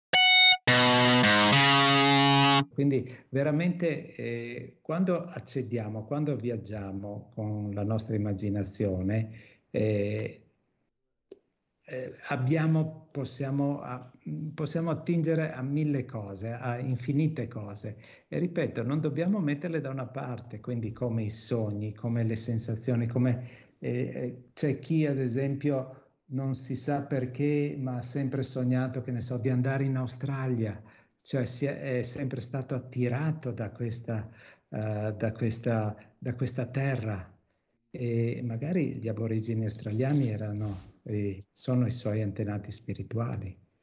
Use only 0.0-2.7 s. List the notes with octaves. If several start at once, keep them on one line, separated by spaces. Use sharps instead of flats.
F#5
B2
G#2
C#3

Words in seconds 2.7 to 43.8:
Quindi veramente eh, quando accediamo, quando viaggiamo con la nostra immaginazione, eh, eh, abbiamo, possiamo, a, possiamo, attingere a mille cose, a infinite cose. E ripeto, non dobbiamo metterle da una parte, quindi come i sogni, come le sensazioni, come eh, eh, c'è chi ad esempio non si sa perché, ma ha sempre sognato, che ne so, di andare in Australia, cioè è, è sempre stato attirato da questa, uh, da questa, da questa terra. E magari gli aborigeni australiani erano, sono i suoi antenati spirituali.